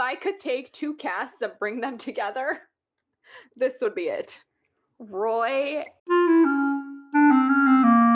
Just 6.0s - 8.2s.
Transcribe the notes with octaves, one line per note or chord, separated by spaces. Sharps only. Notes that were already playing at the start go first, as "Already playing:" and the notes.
F4
E4
C#4
D4
C4
C#4
C4
A#3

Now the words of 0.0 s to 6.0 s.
I could take two casts and bring them together, this would be it. Roy